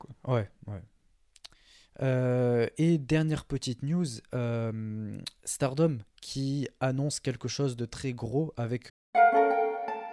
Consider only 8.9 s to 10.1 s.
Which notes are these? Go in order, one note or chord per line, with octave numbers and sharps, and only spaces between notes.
A#4 F5 F#5
C#4 A4 A#4
G5
A5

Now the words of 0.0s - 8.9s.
Quoi. Ouais, ouais. Euh, et dernière petite news, euh, Stardom qui annonce quelque chose de très gros avec